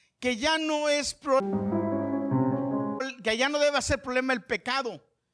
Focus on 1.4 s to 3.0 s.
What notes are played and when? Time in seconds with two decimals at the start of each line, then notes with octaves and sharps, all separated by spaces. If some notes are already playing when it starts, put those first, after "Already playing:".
Already playing: G3
1.53 G#2
1.72 E4
1.92 C#4
2.12 C#4
2.31 C3
2.52 C#4
2.71 G#3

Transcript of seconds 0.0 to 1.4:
que ya no es,